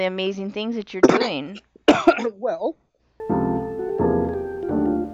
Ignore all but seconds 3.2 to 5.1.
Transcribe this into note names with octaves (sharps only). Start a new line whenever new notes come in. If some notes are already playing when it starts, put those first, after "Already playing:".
Already playing: A4
C#2 C3 F3
F#4
G4
E2 C3 F3 A#3 G#4
G#4
G4
F4
D#2 D3 F#3 A3 D4 F#4
F4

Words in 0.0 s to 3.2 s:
the amazing things that you're doing? well,